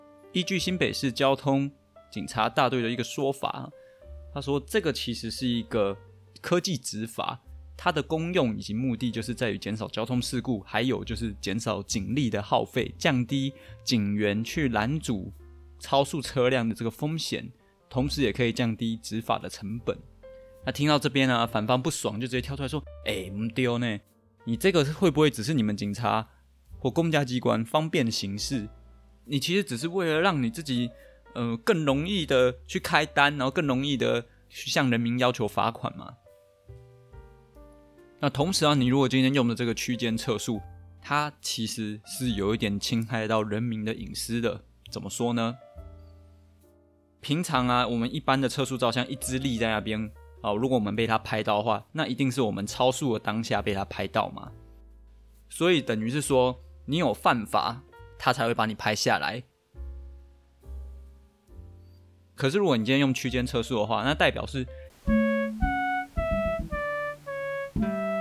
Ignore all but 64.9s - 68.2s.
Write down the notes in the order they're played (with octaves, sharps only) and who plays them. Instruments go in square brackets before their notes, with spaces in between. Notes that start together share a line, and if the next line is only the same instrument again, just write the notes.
[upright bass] A3 [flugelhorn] C#5
[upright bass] C#4 [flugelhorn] F#5
[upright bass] B3 [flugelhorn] E5
[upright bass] G3
F#3
E3
[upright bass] D3 [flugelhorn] D5
[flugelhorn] C#5
[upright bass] A3
[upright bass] G3 [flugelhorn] E5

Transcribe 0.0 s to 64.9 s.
依据新北市交通警察大队的一个说法，他说这个其实是一个科技执法。它的功用以及目的就是在于减少交通事故，还有就是减少警力的耗费，降低警员去拦阻超速车辆的这个风险，同时也可以降低执法的成本。那听到这边呢，反方不爽，就直接跳出来说：“哎，唔丢呢？你这个会不会只是你们警察或公家机关方便行事？你其实只是为了让你自己，呃，更容易的去开单，然后更容易的去向人民要求罚款嘛？”那同时啊，你如果今天用的这个区间测速，它其实是有一点侵害到人民的隐私的。怎么说呢？平常啊，我们一般的测速照相，一支立在那边哦，如果我们被它拍到的话，那一定是我们超速的当下被它拍到嘛。所以等于是说，你有犯法，他才会把你拍下来。可是如果你今天用区间测速的话，那代表是